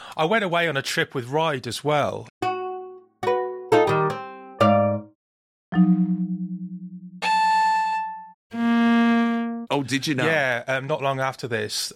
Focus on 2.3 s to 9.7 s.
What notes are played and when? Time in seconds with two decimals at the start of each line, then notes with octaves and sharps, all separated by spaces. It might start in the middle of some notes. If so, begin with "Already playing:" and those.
2.42 F#4
3.23 F#4 B4
3.72 D#4 F4 A4
3.87 D#3 G3
4.10 C4
4.60 G#2 D5 F5
5.72 F3 F#3 D#4
7.22 A5
8.56 A#3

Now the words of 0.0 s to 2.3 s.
I went away on a trip with Ride as well.